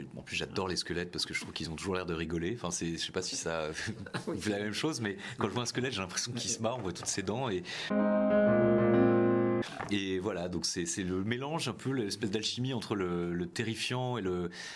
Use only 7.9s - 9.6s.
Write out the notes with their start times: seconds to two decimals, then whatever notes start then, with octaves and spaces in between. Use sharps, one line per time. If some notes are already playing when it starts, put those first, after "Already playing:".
Already playing: G#3 C4
7.99 D#4
8.15 C4
8.30 G#3
8.46 A#2
8.62 A#2
8.78 A#2
8.93 C4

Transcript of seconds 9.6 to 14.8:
et voilà. Donc c'est le mélange un peu l'espèce d'alchimie entre le, terrifiant et le